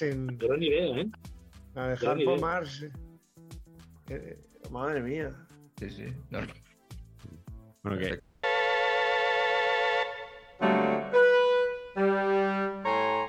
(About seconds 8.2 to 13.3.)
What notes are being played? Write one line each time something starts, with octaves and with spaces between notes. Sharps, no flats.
A4 B4 C#5 F5 A5
D3 F#3 G3 A3 A#3 C4
B4
G3
A2 C#5 G#5 A#5 C6